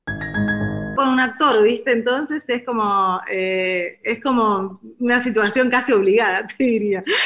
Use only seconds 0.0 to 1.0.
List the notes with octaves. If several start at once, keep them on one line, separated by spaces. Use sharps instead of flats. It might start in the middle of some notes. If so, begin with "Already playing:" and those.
G#1 G#6
A#6
G#2 G#3 G#6
G#6
G#1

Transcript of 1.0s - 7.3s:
con un actor, ¿viste? Entonces es como, eh, es como una situación casi obligada, te diría.